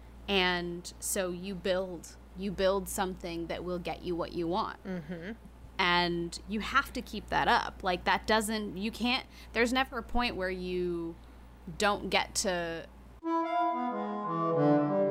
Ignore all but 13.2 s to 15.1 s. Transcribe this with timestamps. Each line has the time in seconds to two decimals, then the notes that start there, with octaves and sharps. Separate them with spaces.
13.25 E4
13.44 F5
13.73 B3
13.90 G#3
14.26 E3
14.53 D3
14.87 G3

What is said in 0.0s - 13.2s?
and so you build you build something that will get you what you want. Mm-hmm. And you have to keep that up. Like that doesn't you can't there's never a point where you don't get to